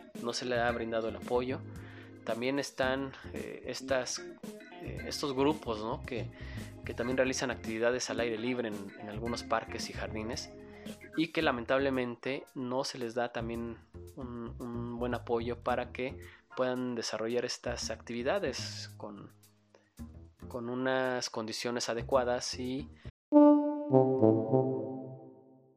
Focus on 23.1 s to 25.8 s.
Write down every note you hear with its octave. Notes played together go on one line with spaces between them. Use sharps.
D4
C3
A2
C3